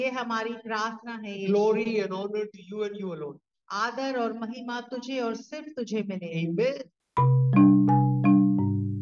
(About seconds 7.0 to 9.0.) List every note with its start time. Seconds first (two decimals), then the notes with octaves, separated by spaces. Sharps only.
7.17 C3 B5
7.53 G3 D4
7.88 C3 G#5
8.24 G3 D4
8.59 G#2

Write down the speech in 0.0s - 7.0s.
ये हमारी प्रार्थना है Glory and honor to you and you alone. आदर और महिमा तुझे और सिर्फ़ तुझे मिले